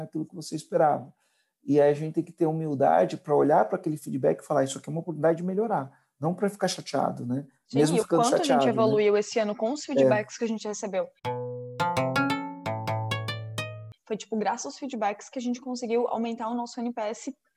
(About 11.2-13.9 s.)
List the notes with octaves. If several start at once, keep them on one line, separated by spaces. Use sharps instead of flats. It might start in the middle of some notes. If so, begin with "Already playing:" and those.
B2
F3
C3
C#4
A4
A2
A2
C#5
D5
D#5